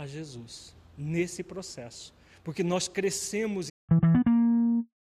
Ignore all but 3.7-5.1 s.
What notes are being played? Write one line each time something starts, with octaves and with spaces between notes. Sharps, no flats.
E3
E3
B3
A#3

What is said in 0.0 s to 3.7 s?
Jesus, nesse processo. Porque nós crescemos